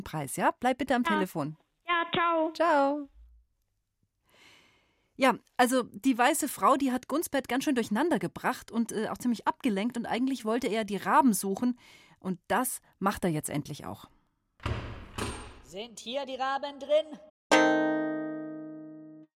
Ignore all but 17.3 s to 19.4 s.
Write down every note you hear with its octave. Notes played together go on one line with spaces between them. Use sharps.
D#3 A3 C4 D#4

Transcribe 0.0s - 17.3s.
Preis, ja? Bleib bitte am Telefon. Ja, ciao. Ciao. Ja, also die weiße Frau, die hat Gunsbert ganz schön durcheinander gebracht und äh, auch ziemlich abgelenkt und eigentlich wollte er die Raben suchen und das macht er jetzt endlich auch. Sind hier die Raben drin?